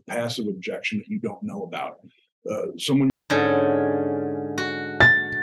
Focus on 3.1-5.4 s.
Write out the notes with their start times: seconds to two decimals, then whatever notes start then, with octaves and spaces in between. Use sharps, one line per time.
3.30 G#2 D3 C#4
4.58 F#4
5.00 A6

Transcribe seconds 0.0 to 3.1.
passive objection that you don't know about. Uh, someone